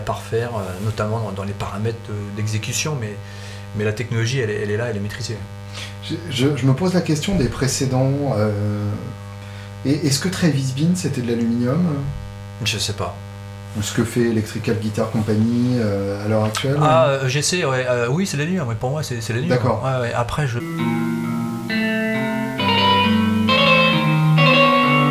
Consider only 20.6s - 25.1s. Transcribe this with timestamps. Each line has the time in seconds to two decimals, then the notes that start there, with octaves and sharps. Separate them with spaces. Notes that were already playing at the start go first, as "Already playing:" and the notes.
Already playing: E3
20.79 A#2
21.24 B1
21.70 A3
22.15 C3
22.59 G2 B4
22.68 A#4
22.78 B4
23.04 A3
23.48 E2 C5
23.58 C#5
23.66 C5
23.93 D#3
24.38 B3 C#5
24.46 C5
24.54 C#5
24.83 D3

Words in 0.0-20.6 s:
parfaire, notamment dans, dans les paramètres de- d'exécution, mais, mais la technologie elle est, elle est là, elle est maîtrisée. Je, je- je me pose la question des précédents. euh, Est-ce que Travis Bean c'était de l'aluminium? Je sais pas. Ou ce que fait Electrical Guitar Company euh, à l'heure actuelle Ah, euh, j'essaie, ouais, euh, oui, c'est l'aluminium, mais pour moi, c'est c'est l'aluminium. D'accord. Ouais. Après, je,